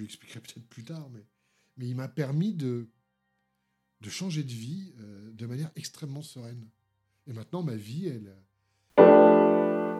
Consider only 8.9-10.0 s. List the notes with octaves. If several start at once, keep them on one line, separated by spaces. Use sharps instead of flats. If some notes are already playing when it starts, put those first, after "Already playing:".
F3 A3 D4 G4 B4